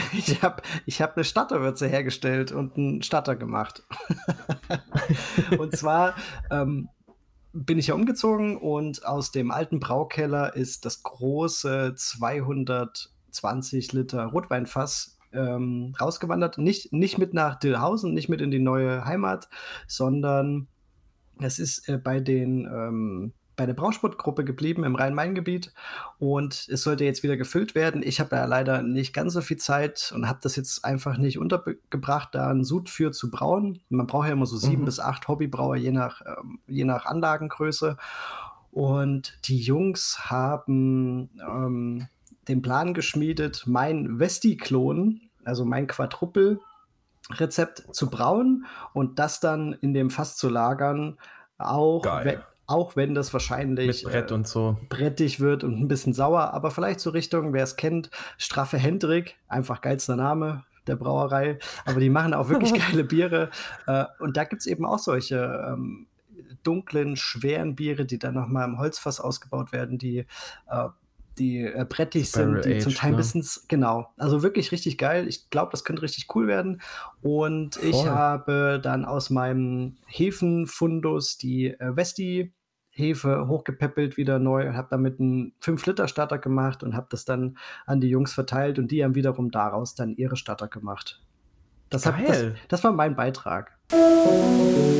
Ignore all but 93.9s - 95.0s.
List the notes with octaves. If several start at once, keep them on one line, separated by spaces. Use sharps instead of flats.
E4
E4
F#3
B3
F#3
D3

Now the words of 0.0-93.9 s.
Ich habe ich hab eine Statterwürze hergestellt und einen Statter gemacht. und zwar ähm, bin ich ja umgezogen und aus dem alten Braukeller ist das große 220 Liter Rotweinfass ähm, rausgewandert. Nicht, nicht mit nach Dillhausen, nicht mit in die neue Heimat, sondern es ist äh, bei den ähm, bei der Brausportgruppe geblieben im Rhein-Main-Gebiet und es sollte jetzt wieder gefüllt werden. Ich habe ja leider nicht ganz so viel Zeit und habe das jetzt einfach nicht untergebracht, da einen Sud für zu brauen. Man braucht ja immer so sieben mhm. bis acht Hobbybrauer, je nach, ähm, je nach Anlagengröße. Und die Jungs haben ähm, den Plan geschmiedet, mein Vesti-Klon, also mein Quadruppel, Rezept zu brauen und das dann in dem Fass zu lagern, auch, wenn, auch wenn das wahrscheinlich Mit Brett und so. Äh, brettig wird und ein bisschen sauer, aber vielleicht so Richtung, wer es kennt, Straffe Hendrik, einfach geilster Name der Brauerei, aber die machen auch wirklich geile Biere äh, und da gibt's eben auch solche ähm, dunklen, schweren Biere, die dann nochmal im Holzfass ausgebaut werden, die äh, die äh, brettig sind, die Age, zum Teil ein ne? bisschen, genau, also wirklich richtig geil. Ich glaube, das könnte richtig cool werden. Und Voll. ich habe dann aus meinem Hefenfundus die äh, Vesti Hefe hochgepäppelt wieder neu und habe damit einen 5-Liter-Starter gemacht und habe das dann an die Jungs verteilt und die haben wiederum daraus dann ihre Starter gemacht. Das, hab, das, das war mein Beitrag.